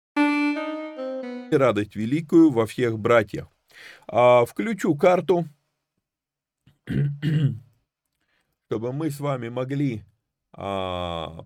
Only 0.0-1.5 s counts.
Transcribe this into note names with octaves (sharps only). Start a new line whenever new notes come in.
D4
D#4
C4
B3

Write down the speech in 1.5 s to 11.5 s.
радость великую во всех братьях. А, включу карту. чтобы мы с вами могли а,